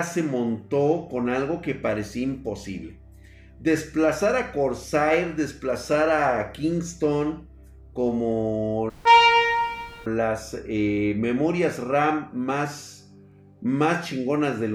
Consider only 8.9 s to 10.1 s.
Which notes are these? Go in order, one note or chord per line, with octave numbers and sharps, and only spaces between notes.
A#4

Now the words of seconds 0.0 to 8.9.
se montó con algo que parecía imposible. Desplazar a Corsair, desplazar a Kingston como